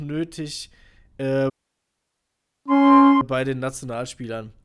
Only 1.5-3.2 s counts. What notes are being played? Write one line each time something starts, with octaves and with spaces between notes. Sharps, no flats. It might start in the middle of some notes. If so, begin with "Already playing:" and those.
C#4 C6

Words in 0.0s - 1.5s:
nötig äh,